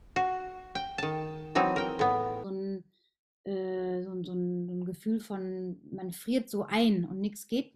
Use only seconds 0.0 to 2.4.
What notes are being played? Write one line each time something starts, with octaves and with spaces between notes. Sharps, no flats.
F#4
G5
D#3 A5
E3 F#3 C4 D#4
A#4 G5
A2 B3